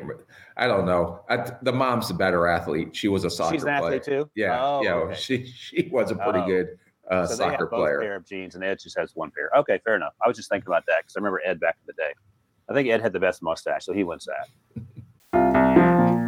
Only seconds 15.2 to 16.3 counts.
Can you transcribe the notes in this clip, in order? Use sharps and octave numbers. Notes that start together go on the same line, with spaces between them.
C2 F4
C2
F3
A#2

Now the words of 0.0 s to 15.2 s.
remember. I don't know. I, the mom's the better athlete. She was a soccer She's an player. athlete too. Yeah, Oh, yeah. okay. She she was a pretty Oh. good uh, so soccer player. pair of jeans, and Ed just has one pair. Okay, fair enough. I was just thinking about that because I remember Ed back in the day. I think Ed had the best mustache, so he wins that.